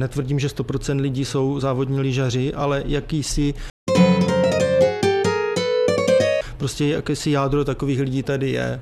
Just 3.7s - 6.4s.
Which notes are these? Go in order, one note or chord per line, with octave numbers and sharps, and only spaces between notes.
C5
F2 C#3 F#3 A4 B4
B4
A#4 C5
E5
D#5
C5 D5
F#4 G#4
G4 A4
G#4 A#4
A4 B4
D5
C#5
C5 D5
C#5 D#5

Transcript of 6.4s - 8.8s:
prostě jakýsi jádro takových lidí tady je.